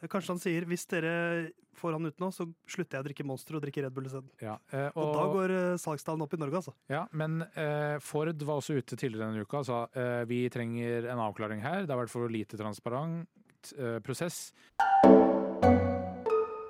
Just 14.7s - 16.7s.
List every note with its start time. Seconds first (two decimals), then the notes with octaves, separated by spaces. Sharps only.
14.80 G5 A5 F6 F#6
15.03 G3 C4 E4 A4 C#5
15.62 F#2 B3 C#5 F#5 B6 C#7
16.26 A4 D#6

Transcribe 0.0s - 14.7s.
Kanskje han sier hvis dere får han ut nå, så slutter jeg å drikke Monster og drikker Red Bull isteden. Ja, eh, Og, da går eh, salgstallene opp i Norge, altså. Ja, men eh, Ford var også ute tidligere denne uka og sa eh, vi trenger en avklaring her. Det har vært for lite transparent eh, prosess,